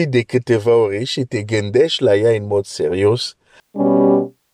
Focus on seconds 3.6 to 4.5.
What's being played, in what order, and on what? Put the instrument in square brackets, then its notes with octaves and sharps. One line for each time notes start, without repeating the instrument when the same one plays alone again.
[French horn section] B2 G3 C#4 G4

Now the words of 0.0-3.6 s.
de câteva ori și te gândești la ea în mod serios,